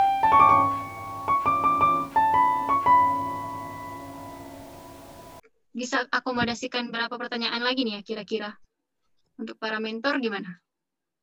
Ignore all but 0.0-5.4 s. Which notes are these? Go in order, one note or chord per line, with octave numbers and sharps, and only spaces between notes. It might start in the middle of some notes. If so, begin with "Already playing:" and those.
Already playing: G5
A5
C#6
D6
C#6
C#6
D6
D6
D6
A5
B5
C#6
B5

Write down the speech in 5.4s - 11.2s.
bisa akomodasikan berapa pertanyaan lagi nih ya kira-kira? Untuk para mentor gimana?